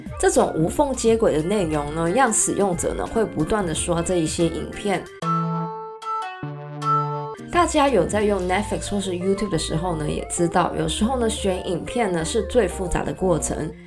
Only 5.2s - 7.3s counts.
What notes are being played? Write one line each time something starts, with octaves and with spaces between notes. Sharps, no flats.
E3 A3 A4
A3 A4
F#4
D3
A3 A4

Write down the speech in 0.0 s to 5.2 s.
这种无缝接轨的内容呢，让使用者呢，会不断的刷这一些影片。